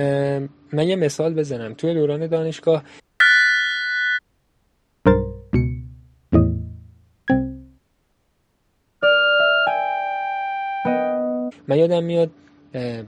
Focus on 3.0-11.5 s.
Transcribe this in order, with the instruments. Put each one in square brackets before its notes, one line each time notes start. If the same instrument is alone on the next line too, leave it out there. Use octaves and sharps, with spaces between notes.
[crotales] F6 F#6 A6 B6
[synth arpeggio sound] B1 G2 A#4 C5 A6
C#2 B2 C#7
G#1 E2 A2 D#5
C2 C4 G#6
[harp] D5 [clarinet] F6
[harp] E5
[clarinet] G5 [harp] G#5
[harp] B3 D#5